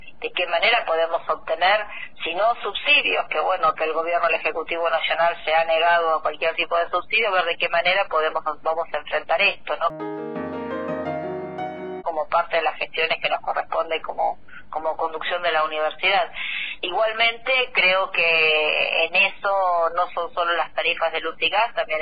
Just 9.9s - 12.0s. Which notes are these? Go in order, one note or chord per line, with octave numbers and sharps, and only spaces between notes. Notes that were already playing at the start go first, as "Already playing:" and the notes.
Already playing: D#3
D#4 G#4
A#3
F2
A#3 A#4
D#4 C5
F2 D#5
D#3 F5
F#3
F#3
D#3 F#5
F#3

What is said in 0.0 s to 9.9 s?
de qué manera podemos obtener, si no subsidios, que bueno, que el gobierno, el Ejecutivo Nacional se ha negado a cualquier tipo de subsidio, ver de qué manera podemos vamos a enfrentar esto, ¿no?